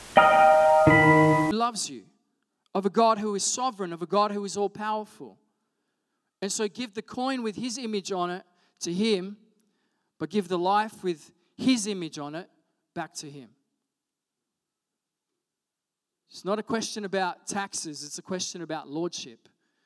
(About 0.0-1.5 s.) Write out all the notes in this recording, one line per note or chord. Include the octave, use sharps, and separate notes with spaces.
D#5 G5 A#5 D#6 F6
D#3 B5